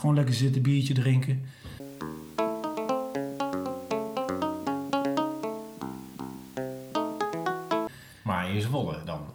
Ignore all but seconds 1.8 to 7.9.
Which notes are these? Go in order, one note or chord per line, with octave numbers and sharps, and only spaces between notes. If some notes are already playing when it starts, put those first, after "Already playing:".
Already playing: C#3
D#2
A3 E4
D#4
A3
C4
C#3
C#4
F#2
C4
C#3 A3
C4
F#2
D#4
C#3 C#4
C#4
C#3
D#4
A3
C2
C2
C3
A3 D#4
G#4
E3
F#4
A3 E4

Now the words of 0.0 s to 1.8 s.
Gewoon lekker zitten, biertje drinken.